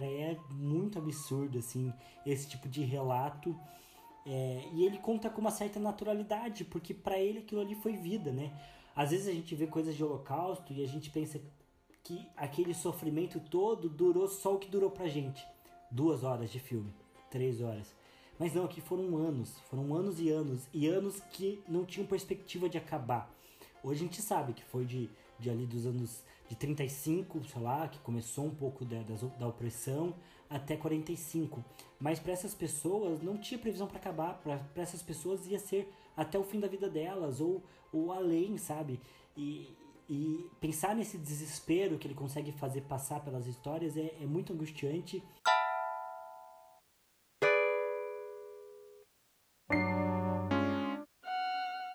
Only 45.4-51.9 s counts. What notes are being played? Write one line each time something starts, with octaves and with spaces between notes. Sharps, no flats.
E5 F#5 A5 B5 E6 F6
G#4 B4 D5
G2 F#3 D4 C7
G#3 C#4 F4
F#5 F6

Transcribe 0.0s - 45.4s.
É muito absurdo, assim, esse tipo de relato. É, e ele conta com uma certa naturalidade, porque para ele aquilo ali foi vida, né? Às vezes a gente vê coisas de holocausto e a gente pensa que aquele sofrimento todo durou só o que durou pra gente. Duas horas de filme, três horas. Mas não, aqui foram anos, foram anos e anos, e anos que não tinham perspectiva de acabar. Hoje a gente sabe que foi de, de ali dos anos de 35, sei lá, que começou um pouco da, da, da opressão, até 45. Mas para essas pessoas não tinha previsão para acabar, para essas pessoas ia ser até o fim da vida delas, ou, ou além, sabe? E, e pensar nesse desespero que ele consegue fazer passar pelas histórias é, é, muito angustiante,